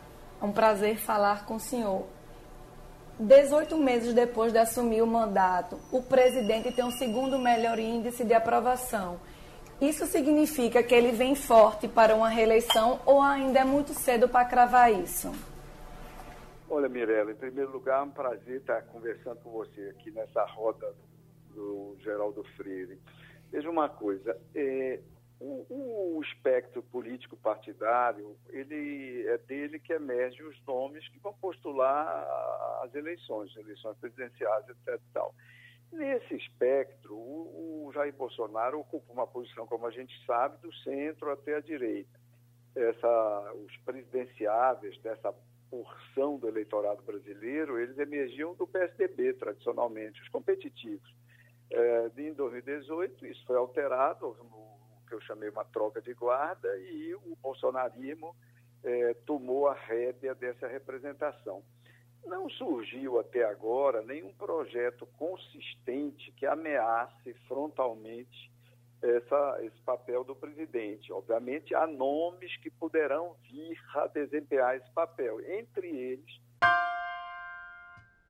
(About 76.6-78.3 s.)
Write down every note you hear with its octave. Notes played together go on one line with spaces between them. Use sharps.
F5 C6 D6 G6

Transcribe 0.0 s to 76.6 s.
É um prazer falar com o senhor. 18 meses depois de assumir o mandato, o presidente tem o segundo melhor índice de aprovação. Isso significa que ele vem forte para uma reeleição ou ainda é muito cedo para cravar isso? Olha, Mirella, em primeiro lugar, é um prazer estar conversando com você aqui nessa roda do Geraldo Freire. Veja uma coisa, é, o, o, espectro político partidário, ele é dele que emerge os nomes que vão postular as eleições, eleições presidenciais, etc. Tal. Nesse espectro, o, o Jair Bolsonaro ocupa uma posição, como a gente sabe, do centro até a direita. Essa, os presidenciáveis dessa porção do eleitorado brasileiro, eles emergiam do PSDB, tradicionalmente, os competitivos. É, em 2018, isso foi alterado, houve que eu chamei uma troca de guarda, e o bolsonarismo é, tomou a rédea dessa representação. Não surgiu até agora nenhum projeto consistente que ameace frontalmente essa, esse papel do presidente. Obviamente, há nomes que poderão vir a desempenhar esse papel, entre eles